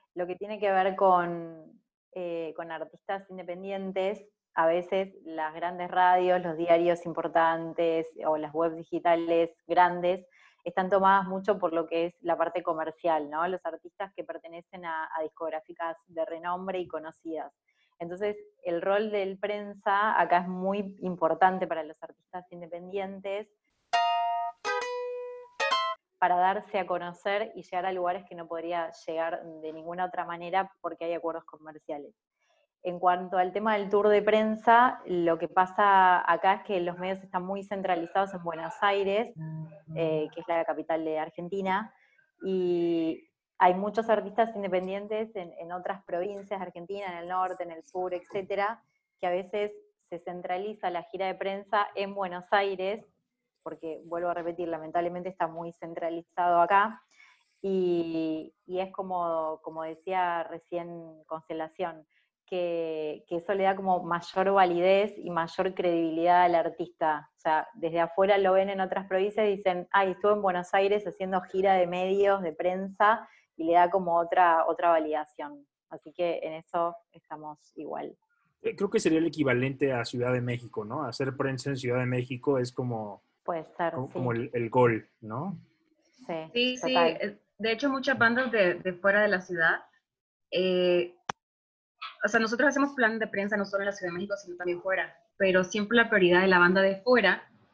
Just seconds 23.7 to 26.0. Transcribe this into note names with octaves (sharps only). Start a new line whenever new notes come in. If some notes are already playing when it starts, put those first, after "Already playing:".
F5 A#5 D#6
G#4 B4 G6
B4
C#5 D#5 A5
E5 C6 F#6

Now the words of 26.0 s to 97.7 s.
para darse a conocer y llegar a lugares que no podría llegar de ninguna otra manera porque hay acuerdos comerciales. En cuanto al tema del tour de prensa, lo que pasa acá es que los medios están muy centralizados en Buenos Aires, eh, que es la capital de Argentina, y hay muchos artistas independientes en, otras provincias de Argentina, en el norte, en el sur, etcétera, que a veces se centraliza la gira de prensa en Buenos Aires, porque vuelvo a repetir, lamentablemente está muy centralizado acá, y, y es como, como decía recién Constelación, que, eso le da como mayor validez y mayor credibilidad al artista. O sea, desde afuera lo ven en otras provincias y dicen, ay, estuve en Buenos Aires haciendo gira de medios, de prensa, y le da como otra, otra validación. Así que en eso estamos igual. Eh, creo que sería el equivalente a Ciudad de México, ¿no? Hacer prensa en Ciudad de México es como, Puede ser, como, el, gol, ¿no? Sí, sí, eh, De hecho, muchas bandas de, de fuera de la ciudad eh, o sea, nosotros hacemos plan de prensa no solo en la Ciudad de México, sino también fuera, pero siempre la prioridad de la banda de fuera